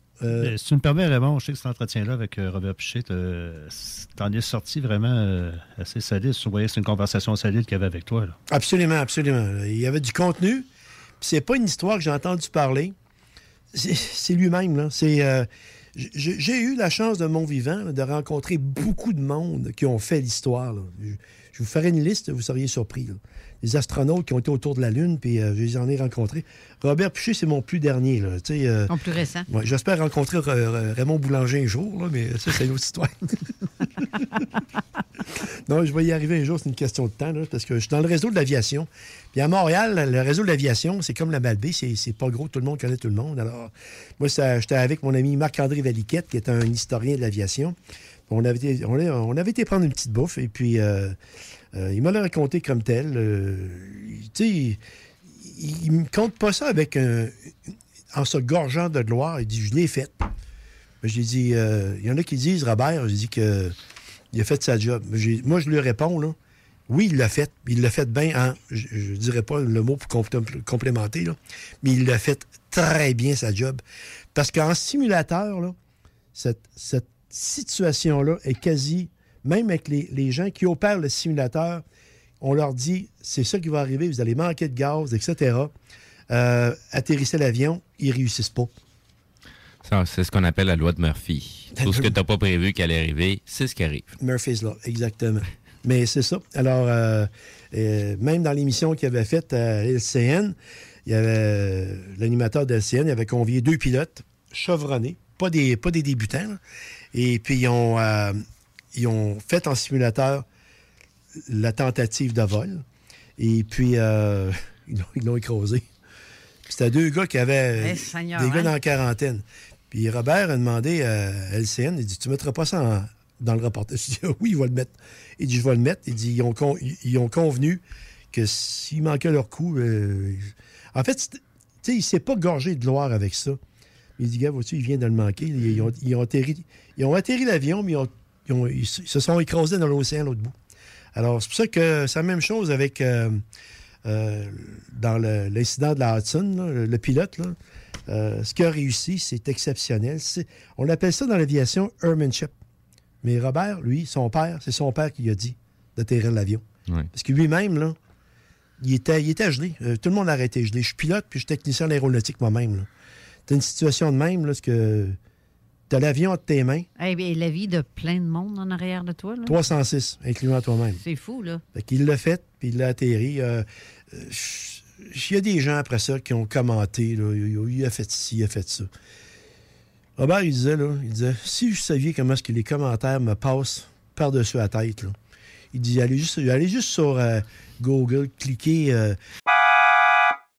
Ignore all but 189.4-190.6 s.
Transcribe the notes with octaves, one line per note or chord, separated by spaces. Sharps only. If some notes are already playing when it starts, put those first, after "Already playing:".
F5 F#5 G#5 B5 D6 D#6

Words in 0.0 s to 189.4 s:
Euh, Euh, si tu me permets, Raymond, je sais que cet entretien-là avec euh, Robert Piché, t'as- t'en es sorti vraiment assez solide. Voyais que c'est une conversation solide qu'il y avait avec toi. Là. Absolument, absolument. Il y avait du contenu. Puis c'est pas une histoire que j'ai entendu parler. C'est lui-même. là. C'est euh, j'ai eu la chance de mon vivant de rencontrer beaucoup de monde qui ont fait l'histoire. Je, je vous ferai une liste, vous seriez surpris. là. Les astronautes qui ont été autour de la Lune, puis euh, je les en ai rencontrés. Robert Piché, c'est mon plus dernier. Là, euh, Ton plus récent. Ouais, J'espère rencontrer euh, euh, Raymond Boulanger un jour, là, mais ça, c'est une autre histoire. non, je vais y arriver un jour, c'est une question de temps, là, parce que je suis dans le réseau de l'aviation. Puis à Montréal, le réseau de l'aviation, c'est comme la Malbaie, c'est pas gros, tout le monde connaît tout le monde. Alors, moi, j'étais avec mon ami Marc-André Valiquette, qui est un historien de l'aviation. On avait, été, on, a- on avait été prendre une petite bouffe, et puis euh, euh, il m'a le raconté comme tel. euh, tu sais, il, il me compte pas ça avec un, en se gorgeant de gloire. Il dit, je l'ai faite. J'ai dit, euh, il y en a qui disent, Robert, j'ai dit que il a fait sa job. Moi, je lui réponds, là, oui, il l'a fait. Il l'a fait bien en, je ne dirais pas le mot pour complé- complémenter, mais il l'a fait très bien sa job. Parce qu'en simulateur, cette, cette situation-là est quasi, même avec les, les gens qui opèrent le simulateur, on leur dit, c'est ça qui va arriver, vous allez manquer de gaz, etc. Euh, atterrissez l'avion, ils réussissent pas. Ça, C'est ce qu'on appelle la loi de Murphy. Tout ce que tu n'as pas prévu qu'elle allait arriver, c'est ce qui arrive. Murphy's Law, exactement. Mais c'est ça. Alors, euh, euh, même dans l'émission qu'il avait faite à LCN, il y avait l'animateur de LCN, avait convié deux pilotes chevronnés, pas des, pas des débutants. là. Et puis, ils ont, ils ont fait en simulateur la tentative de vol. Et puis, euh, ils l'ont- écrasé. C'était deux gars qui avaient Eh, des gars hein? dans la quarantaine. Puis Robert a demandé à LCN, il dit, tu ne mettras pas ça en- dans le reportage? Je dis, oui, il va le mettre. Il dit, je vais le mettre. Il dit, ils ont, con- ils- ont convenu que s'il manquait leur coup, euh, en fait, tu sais, il ne s'est pas gorgé de gloire avec ça. Il dit, gars, vois-tu, il vient de le manquer. Ils ont, ils ont atterri, ils ont atterri l'avion, mais ils, ont- ils ont- ils se ils se sont écrasés dans l'océan à l'autre bout. Alors, c'est pour ça que c'est la même chose avec euh, euh, dans l'incident de la Hudson, là, le, le pilote. là. Euh, ce qu'il a réussi, c'est exceptionnel. C'est- on appelle ça dans l'aviation airmanship. Mais Robert, lui, son père, c'est son père qui lui a dit d'atterrir l'avion. Parce que lui-même, là, il était, il était gelé. Tout le monde a arrêté gelé. Je suis pilote, puis je suis technicien en aéronautique moi-même. T'as une situation de même, là, parce que t'as l'avion entre tes mains, Eh bien, la vie de plein de monde en arrière de toi. Là. 306, incluant toi-même. C'est fou, là. Fait qu'il l'a fait, puis il l'a atterri. Euh, euh, Il y a des gens après ça qui ont commenté. Là, il, il a fait ci, il a fait ça. Robert, il disait, là, il disait, si je savais comment est-ce que les commentaires me passent par-dessus la tête, là, il dit, allez juste, allez juste sur euh, Google, cliquez euh,